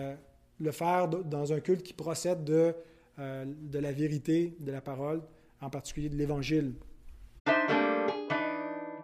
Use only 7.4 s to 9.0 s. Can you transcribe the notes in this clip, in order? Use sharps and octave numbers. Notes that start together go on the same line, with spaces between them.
D4 D#4 C5 E5
G3 A3 A#3 C4 D4 G#4
G#4
E3 D4 D#4